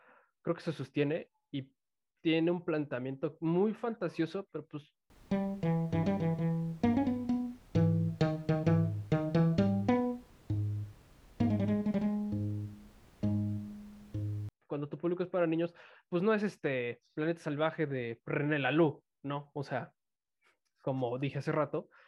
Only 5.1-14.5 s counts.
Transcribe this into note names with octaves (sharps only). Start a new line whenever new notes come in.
G3
E3
G2 E3
G3
E3
E3
G2 A#3
C#4
B3
B3
G#2 E3
D#3
D#3
G#2 E3
D#3
E3
G#2 G3
B3
G#2
G#2 A#3
G#3
G3
G#3
G#3
G3
G#3
G#2
G#2 G#3
G#2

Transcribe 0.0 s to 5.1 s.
creo que se sostiene y tiene un planteamiento muy fantasioso, pero pues